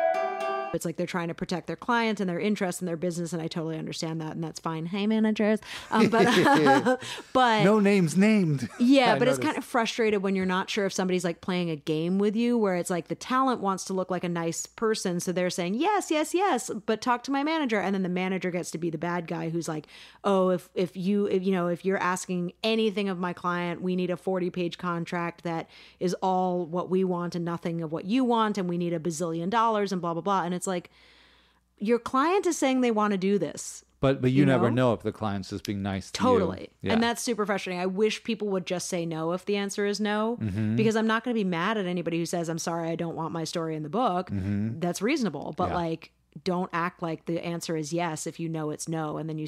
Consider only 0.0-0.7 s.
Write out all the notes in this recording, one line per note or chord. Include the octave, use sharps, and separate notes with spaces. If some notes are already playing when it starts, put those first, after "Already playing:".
Already playing: E4 F#5
G4
G4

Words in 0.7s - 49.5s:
it's like they're trying to protect their client and their interests and their business and i totally understand that and that's fine hey managers um, but but No names named. yeah, I but it's kind of frustrated when you're not sure if somebody's like playing a game with you where it's like the talent wants to look like a nice person. So they're saying, yes, yes, yes, but talk to my manager. And then the manager gets to be the bad guy who's like, oh, if, if you, if, you know, if you're asking anything of my client, we need a 40 page contract that is all what we want and nothing of what you want. And we need a bazillion dollars and blah, blah, blah. And it's like, your client is saying they want to do this. But but you, you never know? know if the client's just being nice to you. Totally. Yeah. And that's super frustrating. I wish people would just say no if the answer is no, Mm-hmm. because I'm not going to be mad at anybody who says, I'm sorry, I don't want my story in the book. That's reasonable. But Mm-hmm. Yeah. like, don't act like the answer is yes if you know it's no, and then you